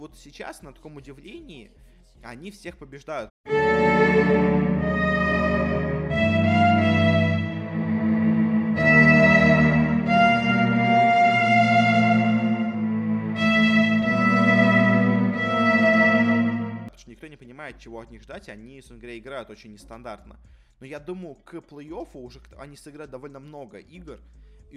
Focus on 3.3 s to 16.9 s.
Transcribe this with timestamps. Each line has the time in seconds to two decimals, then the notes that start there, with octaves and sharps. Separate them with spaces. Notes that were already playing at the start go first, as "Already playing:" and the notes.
3.49 D#2 D3 F#3 A3 A4
4.80 D#2 C#3 F#3 D#5
6.12 G2 E3 A3 E5
6.45 F5
6.78 E5
7.44 G#2 E3 A3
8.76 D#2 D#3 G3 A#3 E5
10.08 B2 G3 A#3 F5
10.74 F5
11.40 A#2 F3 A3
12.72 A2 E3 A3
13.38 E5
14.03 A#2 G3 B3 E5
15.36 A2 F3 A#3 E5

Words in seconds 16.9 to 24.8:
потому что никто не понимает, чего от них ждать, и они, говоря, играют очень нестандартно. Но я думаю, к плей-оффу уже они сыграют довольно много игр, и